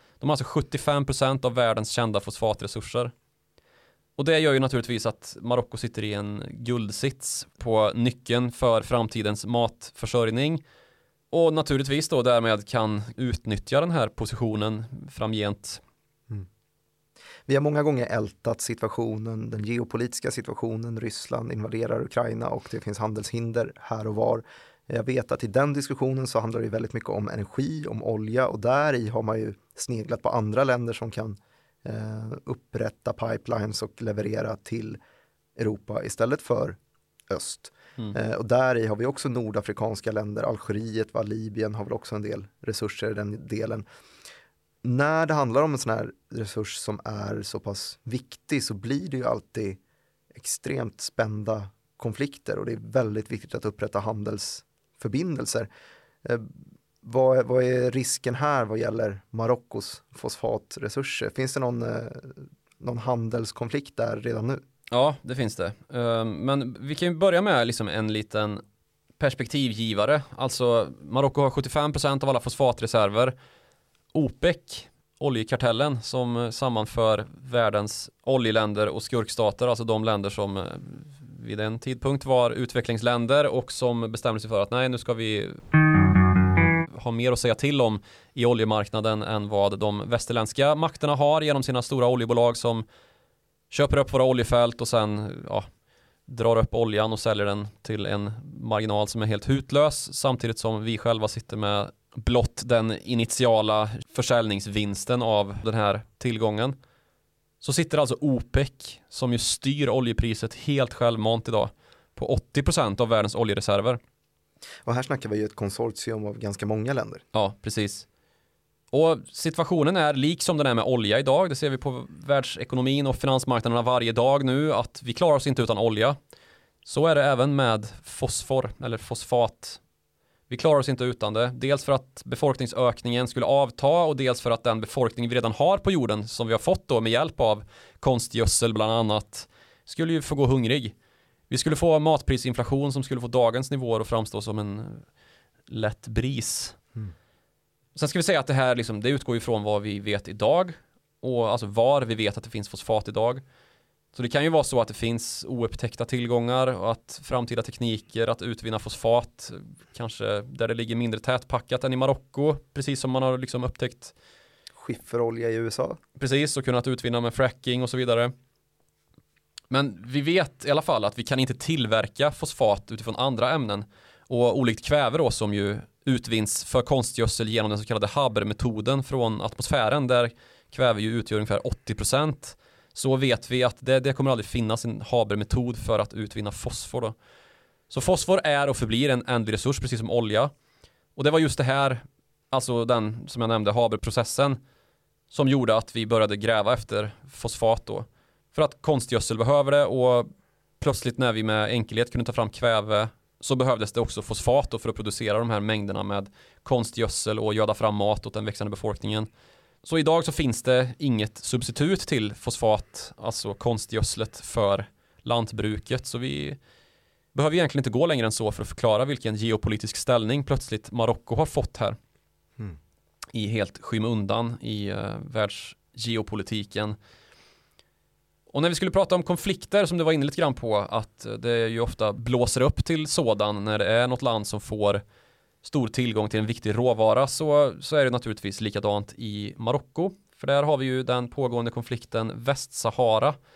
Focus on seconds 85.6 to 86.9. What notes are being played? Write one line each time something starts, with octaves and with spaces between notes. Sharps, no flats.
D#3
F#2
F#2
F#2
E3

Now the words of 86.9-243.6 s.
ha mer att säga till om i oljemarknaden än vad de västerländska makterna har genom sina stora oljebolag som köper upp våra oljefält och sen ja, drar upp oljan och säljer den till en marginal som är helt hutlös samtidigt som vi själva sitter med blott den initiala försäljningsvinsten av den här tillgången. Så sitter alltså OPEC som ju styr oljepriset helt självmant idag på 80% av världens oljereserver. Och här snackar vi ju ett konsortium av ganska många länder. Ja, precis. Och situationen är lik som den är med olja idag. Det ser vi på världsekonomin och finansmarknaderna varje dag nu att vi klarar oss inte utan olja. Så är det även med fosfor eller fosfat. Vi klarar oss inte utan det. Dels för att befolkningsökningen skulle avta och dels för att den befolkning vi redan har på jorden som vi har fått då med hjälp av konstgödsel bland annat skulle ju få gå hungrig. Vi skulle få matprisinflation som skulle få dagens nivåer att framstå som en lätt bris. Sen ska vi säga att det här liksom, det utgår ifrån vad vi vet idag och alltså var vi vet att det finns fosfat idag. Så det kan ju vara så att det finns oupptäckta tillgångar och att framtida tekniker att utvinna fosfat kanske där det ligger mindre tätpackat än i Marocko precis som man har liksom upptäckt Skifferolja i USA. precis och kunnat utvinna med fracking och så vidare. Men vi vet i alla fall att vi kan inte tillverka fosfat utifrån andra ämnen och olikt kväve då som ju utvinns för konstgödsel genom den så kallade Haber-metoden från atmosfären där kväve ju utgör ungefär 80% så vet vi att det, det kommer aldrig finnas en Haber-metod för att utvinna fosfor då. Så fosfor är och förblir en ändlig resurs precis som olja och det var just det här, alltså den som jag nämnde Haber-processen som gjorde att vi började gräva efter fosfat då. För att konstgödsel behöver det och plötsligt när vi med enkelhet kunde ta fram kväve så behövdes det också fosfat då för att producera de här mängderna med konstgödsel och göda fram mat åt den växande befolkningen. Så idag så finns det inget substitut till fosfat, alltså konstgödslet för lantbruket. Så vi behöver egentligen inte gå längre än så för att förklara vilken geopolitisk ställning plötsligt Marocko har fått här Mm. i helt skymundan i uh, världsgeopolitiken. Och när vi skulle prata om konflikter som du var inne lite grann på att eh, det ju ofta blåser upp till sådan när det är något land som får stor tillgång till en viktig råvara så, så är det naturligtvis likadant i Marocko. För där har vi ju den pågående konflikten Västsahara